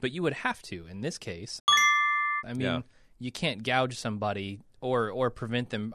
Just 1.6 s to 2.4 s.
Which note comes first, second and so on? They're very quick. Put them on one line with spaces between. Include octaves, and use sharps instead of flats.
D6 A6 C7